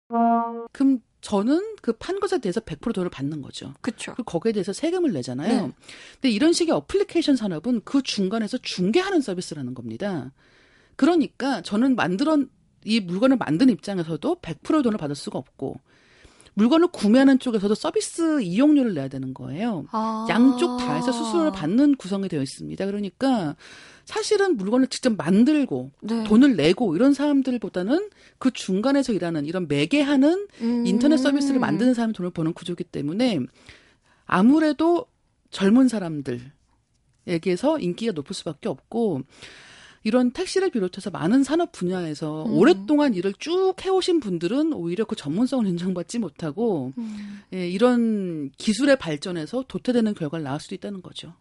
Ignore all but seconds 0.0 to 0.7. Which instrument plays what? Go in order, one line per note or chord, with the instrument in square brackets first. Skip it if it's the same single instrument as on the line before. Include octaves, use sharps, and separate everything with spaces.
[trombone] A#3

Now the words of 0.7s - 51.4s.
그럼 저는 그 판 것에 대해서 100% 돈을 받는 거죠. 그렇죠. 그 거기에 대해서 세금을 내잖아요. 네. 근데 이런 식의 어플리케이션 산업은 그 중간에서 중개하는 서비스라는 겁니다. 그러니까 저는 만들어 이 물건을 만든 입장에서도 100% 돈을 받을 수가 없고 물건을 구매하는 쪽에서도 서비스 이용료를 내야 되는 거예요. 아. 양쪽 다 해서 수수료를 받는 구성이 되어 있습니다. 그러니까 사실은 물건을 직접 만들고 네. 돈을 내고 이런 사람들보다는 그 중간에서 일하는 이런 매개하는 음. 인터넷 서비스를 만드는 사람이 돈을 버는 구조기 때문에 아무래도 젊은 사람들 에게서 인기가 높을 수밖에 없고 이런 택시를 비롯해서 많은 산업 분야에서 음. 오랫동안 일을 쭉 해오신 분들은 오히려 그 전문성을 인정받지 못하고 음. 예, 이런 기술의 발전에서 도태되는 결과를 낳을 수도 있다는 거죠.